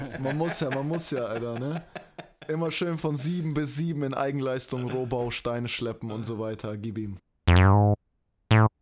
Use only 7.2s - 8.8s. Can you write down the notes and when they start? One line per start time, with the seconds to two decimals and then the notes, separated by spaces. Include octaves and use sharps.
7.48 F2
7.56 F#2
7.65 G2
7.73 G#2
8.51 A2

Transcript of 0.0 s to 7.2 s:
man muss ja, man muss ja, Alter, ne? Immer schön von sieben bis sieben in Eigenleistung Rohbau, Steine schleppen und so weiter. Gib ihm.